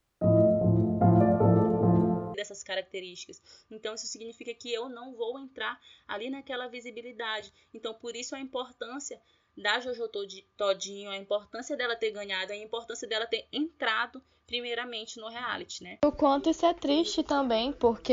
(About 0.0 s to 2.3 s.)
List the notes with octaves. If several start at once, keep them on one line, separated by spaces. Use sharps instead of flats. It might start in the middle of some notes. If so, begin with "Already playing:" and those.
A2 F3 D#5
A2 F3
A2 F3 F5
D5
A2 F3 A4
A2 F3